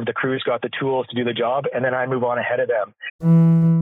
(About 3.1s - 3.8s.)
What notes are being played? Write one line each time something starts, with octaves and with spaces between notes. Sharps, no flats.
E3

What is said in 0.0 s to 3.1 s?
the crew's got the tools to do the job. And then I move on ahead of them